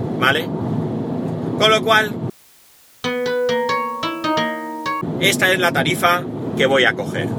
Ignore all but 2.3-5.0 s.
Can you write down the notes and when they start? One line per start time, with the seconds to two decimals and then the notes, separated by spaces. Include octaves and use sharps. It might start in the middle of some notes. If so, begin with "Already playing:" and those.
3.04 B3
3.26 B4
3.49 A#3
3.69 C#5
4.03 E4
4.24 D#4
4.37 A#3
4.86 C#5